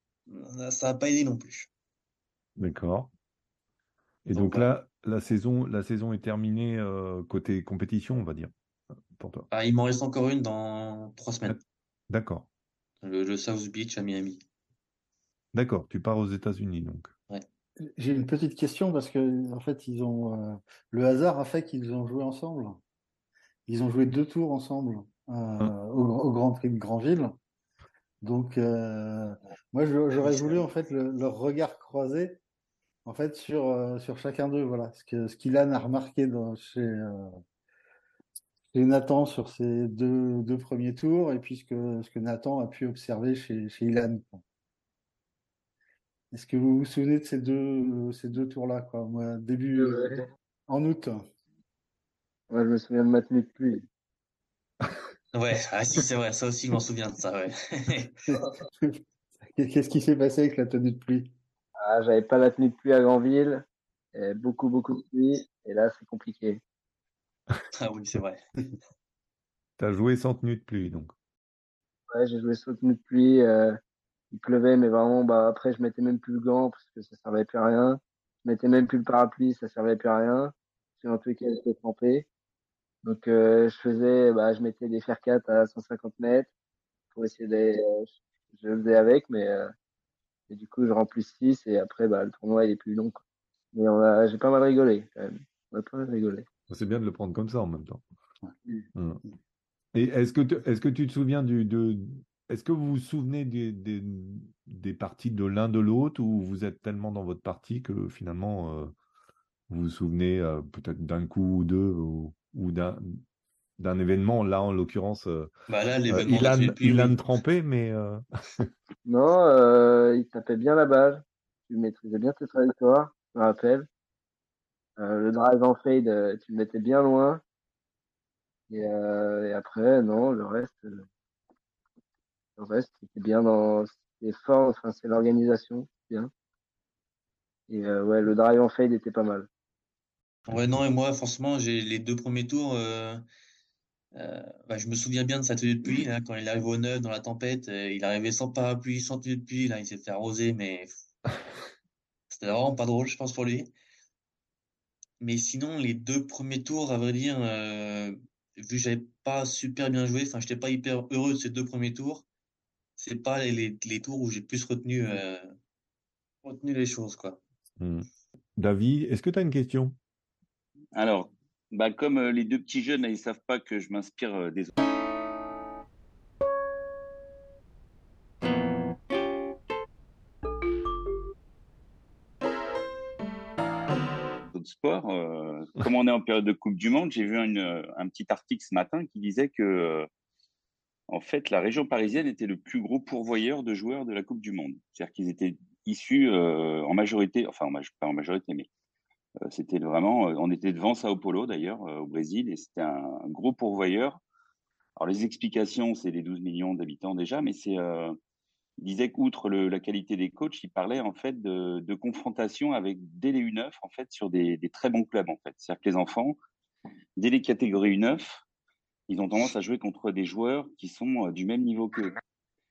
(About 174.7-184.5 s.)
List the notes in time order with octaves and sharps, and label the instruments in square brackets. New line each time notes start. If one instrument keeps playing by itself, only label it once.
[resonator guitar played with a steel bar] A3 C#4 D#4 E4
[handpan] C#5
[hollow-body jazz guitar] F2 A#2 E3 B3
C#4 F4 G4
A4 C5
[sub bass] A#1 [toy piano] D4 A4
[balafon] F4
[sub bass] F#1 [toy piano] D6
[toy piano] G4
[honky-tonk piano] C4 C#4 E4 G#4 A#4
C5
G3 A3
A1 E3 D4 F5 A#5
D3 D#3 F#3 B3 C4